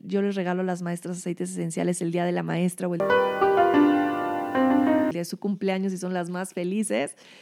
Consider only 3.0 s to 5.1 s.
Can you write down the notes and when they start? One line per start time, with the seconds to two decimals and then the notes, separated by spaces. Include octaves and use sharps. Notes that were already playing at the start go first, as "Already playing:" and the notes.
Already playing: D#3 G3 D5
3.10 B4
3.41 G4
3.57 F4
3.74 D4
4.55 C4
4.70 D4
4.87 D#4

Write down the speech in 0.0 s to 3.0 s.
Yo les regalo a las maestras aceites esenciales el día de la maestra o el